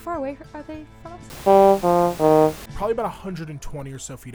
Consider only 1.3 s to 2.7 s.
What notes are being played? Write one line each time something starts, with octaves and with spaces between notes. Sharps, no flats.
G3
F3
D#3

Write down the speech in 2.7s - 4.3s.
Probably about 120 or so feet